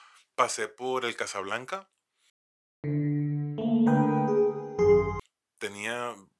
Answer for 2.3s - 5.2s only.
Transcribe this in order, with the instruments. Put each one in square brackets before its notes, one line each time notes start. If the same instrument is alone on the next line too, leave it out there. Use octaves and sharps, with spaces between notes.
[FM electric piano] D3
A3 A#3
D3 A#4 B4 G5 D#6
G#4
G#1 F#2 G#4 C6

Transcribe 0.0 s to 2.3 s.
pasé por el Casablanca,